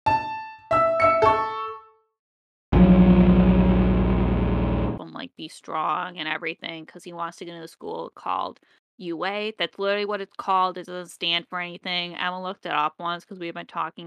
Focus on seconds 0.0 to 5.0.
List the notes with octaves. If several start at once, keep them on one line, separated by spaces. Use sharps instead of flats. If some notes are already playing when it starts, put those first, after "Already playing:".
A5
E5 E6
E5 E6 C#7
A4 C#6
A#1 D#2 F3 F#3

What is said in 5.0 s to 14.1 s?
him like be strong and everything because he wants to get into a school called UA. That's literally what it's called. It doesn't stand for anything. Emma looked it up once because we've been talking